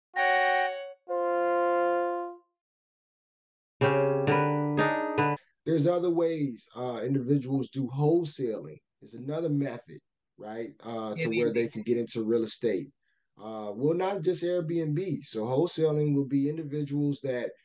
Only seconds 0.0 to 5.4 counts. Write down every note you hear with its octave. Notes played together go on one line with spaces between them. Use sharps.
F#4 C#5 F#5 G5 A#6
F4 C5
C#3 C4 C#4 G4
D3 A#4 B4
D4 D#4 G#4
D3 B4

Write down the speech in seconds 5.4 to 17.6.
There's other ways uh, individuals do wholesaling, is another method, right? Uh, to where they can get into real estate. Uh, well, not just Airbnb. So wholesaling will be individuals that